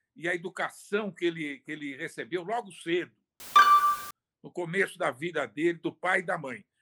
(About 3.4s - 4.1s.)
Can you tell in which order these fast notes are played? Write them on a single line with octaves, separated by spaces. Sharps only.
D6 G6 F#6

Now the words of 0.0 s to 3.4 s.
e a educação que ele, que ele recebeu logo cedo,